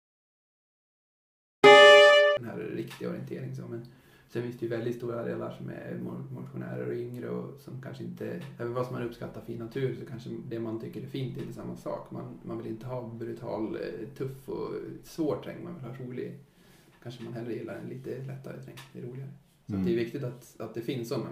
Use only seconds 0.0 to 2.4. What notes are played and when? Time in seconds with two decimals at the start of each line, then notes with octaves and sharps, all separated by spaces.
1.64 G#4 D5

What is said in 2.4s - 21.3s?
den här riktiga orientering. Så, men sen finns det ju väldigt stora delar som är mo- motionärer och yngre och som kanske inte, även vad man uppskattar fin natur så kanske det man tycker är fint är inte samma sak. Man, man vill inte ha brutal, eh, tuff och svår terräng, man vill ha rolig kanske man hellre gillar en lite lättare terräng. Det är roligare. Så Mm. det är viktigt att, att det finns sådana.